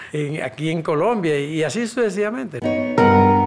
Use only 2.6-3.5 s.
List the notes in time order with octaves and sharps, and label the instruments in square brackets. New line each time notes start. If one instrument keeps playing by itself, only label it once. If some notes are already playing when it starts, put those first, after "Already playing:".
[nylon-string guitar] B3 D#4 C#5
[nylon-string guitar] G2 B3 F#5 [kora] A#4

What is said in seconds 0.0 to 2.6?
aquí en Colombia y así sucesivamente.